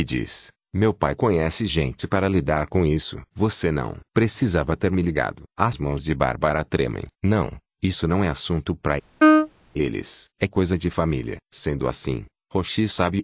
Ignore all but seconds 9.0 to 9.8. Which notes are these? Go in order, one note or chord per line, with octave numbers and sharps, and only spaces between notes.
D#4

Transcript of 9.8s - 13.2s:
eles. É coisa de família. Sendo assim, Roshi sabe